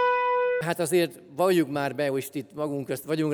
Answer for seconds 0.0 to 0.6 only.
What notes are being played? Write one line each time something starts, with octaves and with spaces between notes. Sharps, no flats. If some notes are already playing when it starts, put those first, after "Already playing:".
Already playing: B4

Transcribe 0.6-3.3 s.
hát azért valljuk már be, hogy itt magunk közt vagyunk,